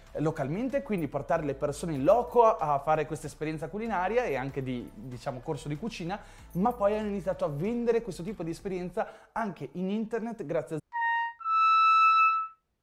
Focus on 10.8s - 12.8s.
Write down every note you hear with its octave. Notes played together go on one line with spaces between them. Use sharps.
A#5
E6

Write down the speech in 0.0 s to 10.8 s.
localmente, quindi portare le persone in loco a fare questa esperienza culinaria e anche di diciamo corso di cucina, ma poi hanno iniziato a vendere questo tipo di esperienza anche in internet grazie a